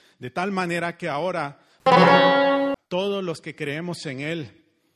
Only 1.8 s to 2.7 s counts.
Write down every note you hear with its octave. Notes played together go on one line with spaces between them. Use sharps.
C4
B3
F#3
C#3
C#4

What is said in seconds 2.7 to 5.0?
todos los que creemos en él,